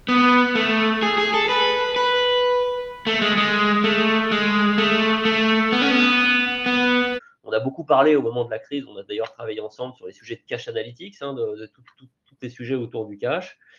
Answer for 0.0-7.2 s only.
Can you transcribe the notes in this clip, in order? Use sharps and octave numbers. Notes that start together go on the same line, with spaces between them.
B3
A3
G#4
G#4
A4
B4
B4
A3
G#3
G#3
A3
G#3
A3
A3
B3
C#4
B3
B3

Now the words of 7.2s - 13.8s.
on a beaucoup parlé au moment de la crise, on a d'ailleurs travaillé ensemble sur les sujets de cash analytics, hein, de, tous les sujets autour du cash,